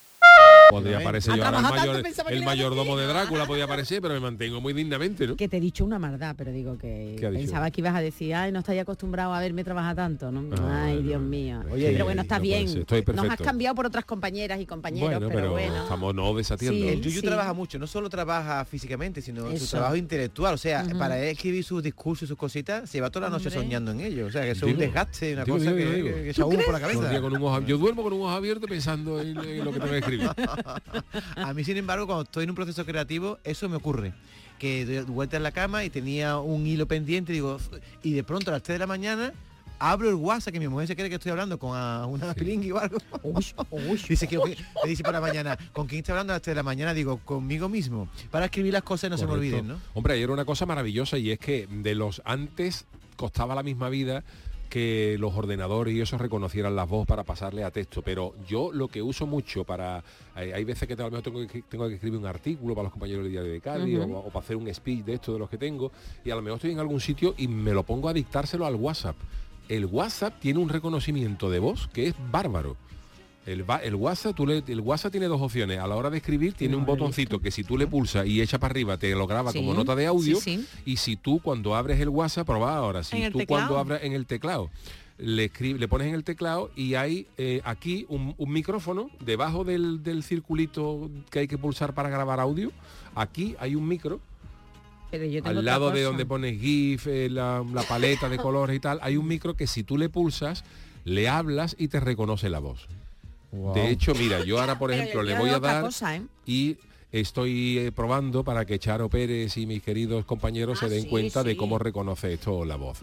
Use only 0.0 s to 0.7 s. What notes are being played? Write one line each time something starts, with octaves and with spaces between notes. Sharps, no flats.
F5
D#5